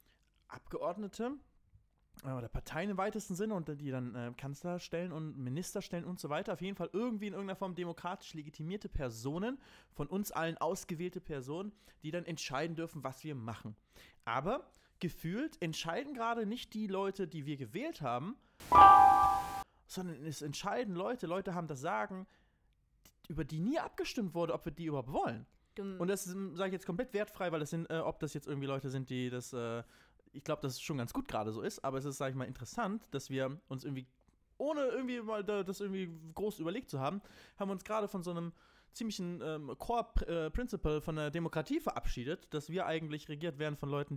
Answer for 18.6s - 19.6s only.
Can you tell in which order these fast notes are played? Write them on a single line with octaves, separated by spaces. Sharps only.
B5 D6 G#5 G5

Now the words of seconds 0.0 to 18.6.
Abgeordnete, oder Parteien im weitesten Sinne und die dann äh, Kanzler stellen und Minister stellen und so weiter. Auf jeden Fall irgendwie in irgendeiner Form demokratisch legitimierte Personen, von uns allen ausgewählte Personen, die dann entscheiden dürfen, was wir machen. Aber gefühlt entscheiden gerade nicht die Leute, die wir gewählt haben,